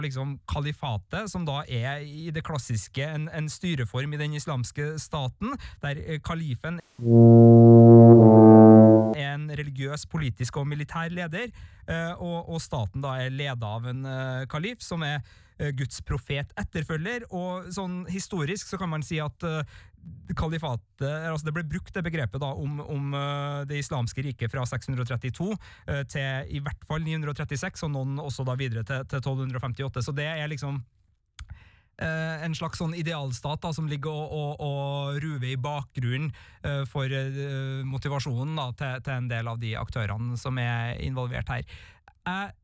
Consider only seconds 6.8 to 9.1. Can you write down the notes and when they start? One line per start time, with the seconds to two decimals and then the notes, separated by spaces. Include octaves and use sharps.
7.01 A#2
8.15 A2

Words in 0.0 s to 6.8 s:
liksom kalifatet, som da er i det klassiske en, en styreform i den islamske staten, der kalifen